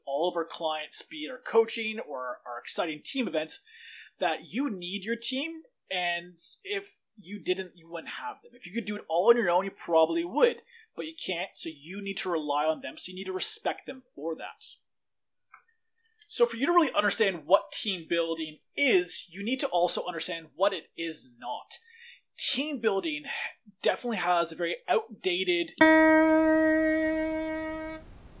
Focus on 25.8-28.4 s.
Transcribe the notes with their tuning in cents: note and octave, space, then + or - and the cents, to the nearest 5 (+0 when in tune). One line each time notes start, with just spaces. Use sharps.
D#4 +25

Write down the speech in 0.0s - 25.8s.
all of our clients, be it our coaching or our exciting team events, that you need your team. And if you didn't, you wouldn't have them. If you could do it all on your own, you probably would. But you can't, so you need to rely on them. So you need to respect them for that. So, for you to really understand what team building is, you need to also understand what it is not team building definitely has a very outdated, at